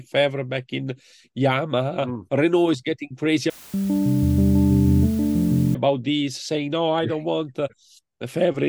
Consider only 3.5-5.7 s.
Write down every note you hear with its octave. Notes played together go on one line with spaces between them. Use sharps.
G3
D4
C3
E2
G3
D4
C3
E2
A3
D4
F3
C3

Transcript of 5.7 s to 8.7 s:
about this, saying, no, I don't want uh, Febvre